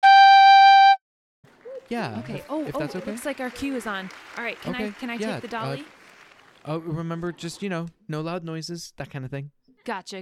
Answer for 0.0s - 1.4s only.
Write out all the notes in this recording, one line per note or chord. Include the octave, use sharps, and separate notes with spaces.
G5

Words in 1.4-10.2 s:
for Yeah. Okay. if- Oh, if oh, that's okay. looks like our cue is on. All right. Can I can I yeah, take the dolly? uh, Oh, remember just, you know, no loud noises, that kind of thing. gotcha.